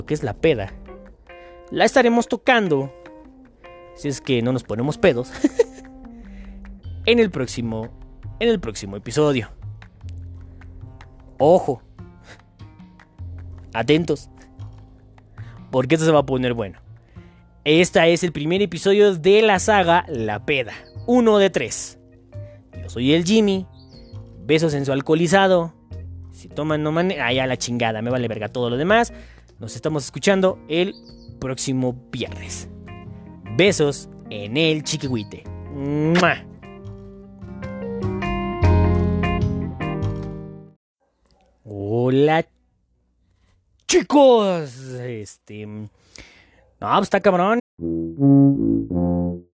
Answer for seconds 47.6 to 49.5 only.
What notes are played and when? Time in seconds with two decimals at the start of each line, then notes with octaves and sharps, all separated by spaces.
47.80 E2
48.18 C#3
48.55 A1
48.90 F2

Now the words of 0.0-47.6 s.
que es la peda, la estaremos tocando, si es que no nos ponemos pedos, en el próximo, en el próximo episodio. Ojo, atentos, porque esto se va a poner bueno. Este es el primer episodio de la saga La Peda, uno de tres. Yo soy el Jimmy, besos en su alcoholizado. Si toman, no manen. Ah, la chingada, me vale verga todo lo demás. Nos estamos escuchando el próximo viernes. Besos en el chiquihuite. Hola chicos. Este no, pues está cabrón